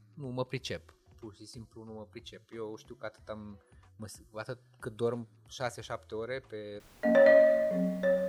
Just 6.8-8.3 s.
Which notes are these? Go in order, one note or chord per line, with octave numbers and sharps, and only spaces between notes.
F3 A#3 C#4 D#5
C#5
D#5
F#3 C4
C#5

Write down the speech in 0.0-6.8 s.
Nu mă pricep, pur și simplu nu mă pricep. Eu știu că atât am, mă, atât cât dorm 6-7 ore pe